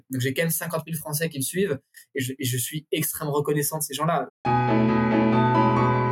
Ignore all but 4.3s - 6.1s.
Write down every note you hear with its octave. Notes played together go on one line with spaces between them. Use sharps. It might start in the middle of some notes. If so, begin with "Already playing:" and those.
B2 G#5
A3 C#4 E4
B2
A3 C#4 E4
B2 A5
G#3 C#4 E4 B5
B2 C#6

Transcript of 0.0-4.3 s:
Donc j'ai quand même 50 000 Français qui me suivent et je, et je suis extrêmement reconnaissant de ces gens-là.